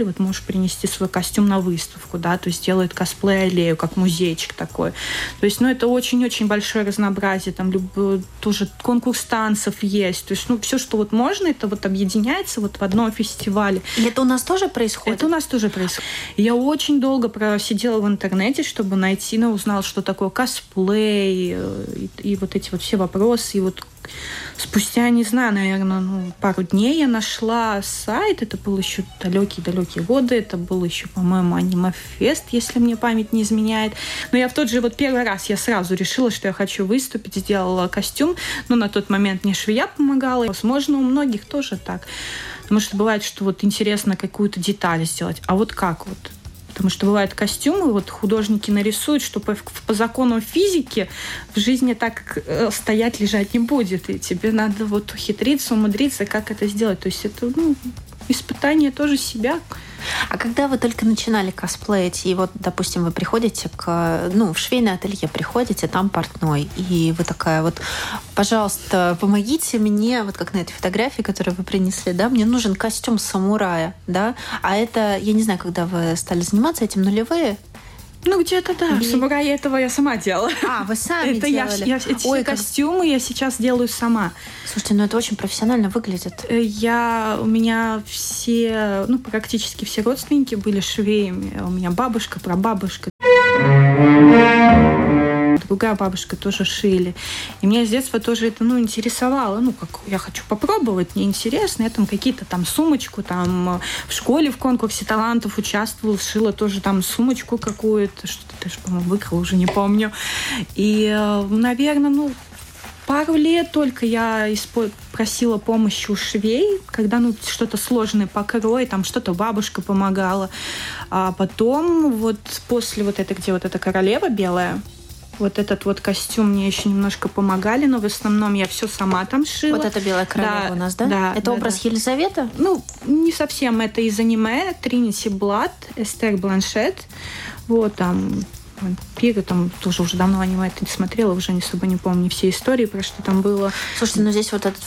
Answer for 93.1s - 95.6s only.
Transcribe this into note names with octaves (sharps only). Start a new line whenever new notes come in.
B4
C#3
D3
A#3
D#2
D3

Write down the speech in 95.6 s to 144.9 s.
другая бабушка тоже шили. И меня с детства тоже это, ну, интересовало. Ну, как я хочу попробовать, мне интересно. Я там какие-то там сумочку, там в школе в конкурсе талантов участвовала, шила тоже там сумочку какую-то, что-то даже, по-моему, выкрала, уже не помню. И, э, наверное, ну, пару лет только я просила помощи у швей, когда ну, что-то сложное покрой, там что-то бабушка помогала. А потом вот после вот этой, где вот эта королева белая, вот этот вот костюм мне еще немножко помогали, но в основном я все сама там шила. Вот это белая королева да, у нас, да? Да. Это да, образ да. Елизаветы? Ну, не совсем. Это из аниме Тринити Блад, Эстер Бланшет. Вот там вампиры, там тоже уже давно аниме это не смотрела, уже не особо не помню все истории, про что там было. Слушайте, ну здесь вот этот